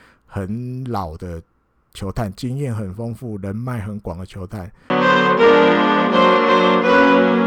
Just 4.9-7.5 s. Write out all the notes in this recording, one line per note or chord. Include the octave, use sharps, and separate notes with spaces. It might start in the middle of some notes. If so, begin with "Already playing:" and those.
Already playing: D3 F#3 B3
C5
F3 G#3 B3 D4 A#4
F#3 A#3 D4 C5
C5
F#3 A#3 C#4 B4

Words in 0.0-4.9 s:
很老的球探，经验很丰富、人脉很广的球探。